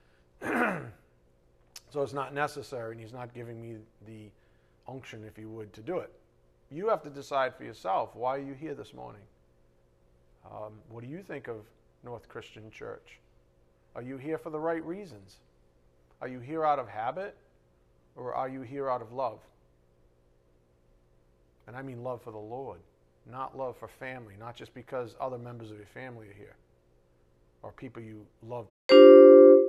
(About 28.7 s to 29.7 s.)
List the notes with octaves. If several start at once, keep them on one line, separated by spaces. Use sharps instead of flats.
D4 F4 G4 C5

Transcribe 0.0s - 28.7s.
so it's not necessary, and he's not giving me the unction, if you would, to do it. You have to decide for yourself why are you here this morning? Um, what do you think of North Christian Church? Are you here for the right reasons? Are you here out of habit, or are you here out of love? And I mean love for the Lord, not love for family, not just because other members of your family are here or people you love